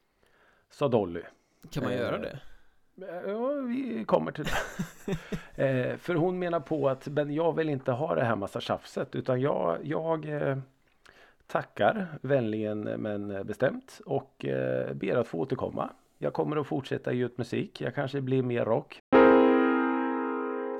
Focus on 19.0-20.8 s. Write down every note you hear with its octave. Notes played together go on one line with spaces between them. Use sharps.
C4 E4 G#4 A#4 C5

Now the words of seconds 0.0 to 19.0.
Sa Dolly. Kan man Eh, göra det? Ja, vi kommer till det. eh, för hon menar på att men jag vill inte ha det här massa tjafset utan jag, jag eh, tackar vänligen men bestämt och eh, ber att få återkomma. Jag kommer att fortsätta ge ut musik. Jag kanske blir mer rock.